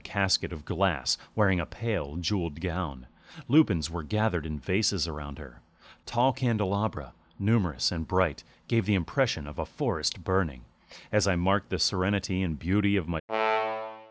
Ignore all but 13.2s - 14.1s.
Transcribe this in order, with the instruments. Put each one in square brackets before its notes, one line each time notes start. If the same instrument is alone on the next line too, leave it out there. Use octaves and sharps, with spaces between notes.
[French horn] A2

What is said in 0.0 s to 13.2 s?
casket of glass, wearing a pale, jeweled gown. Lupins were gathered in vases around her. Tall candelabra, numerous and bright, gave the impression of a forest burning. As I marked the serenity and beauty of my